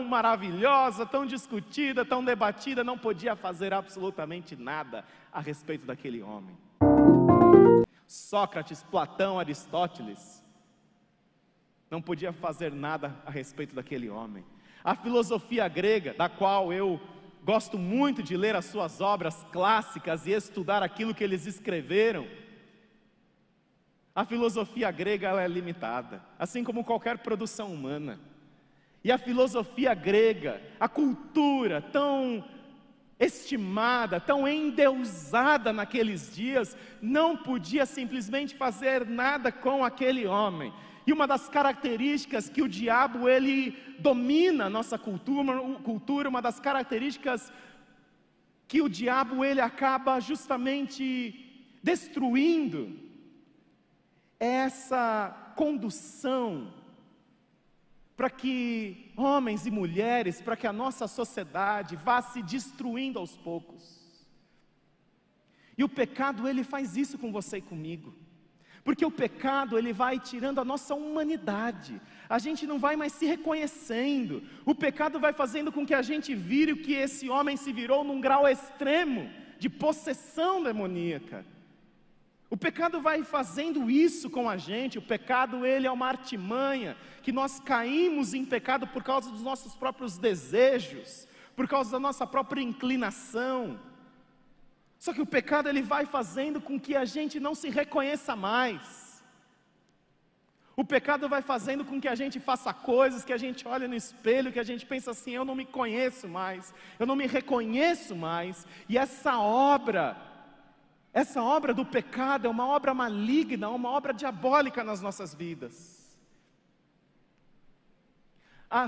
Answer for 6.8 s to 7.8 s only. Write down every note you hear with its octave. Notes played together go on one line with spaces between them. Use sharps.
C2 D4
D4
C3 F3
A#1 F4
F4
A#2 F3 G4
A#4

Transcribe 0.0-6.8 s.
maravilhosa, tão discutida, tão debatida, não podia fazer absolutamente nada a respeito daquele homem.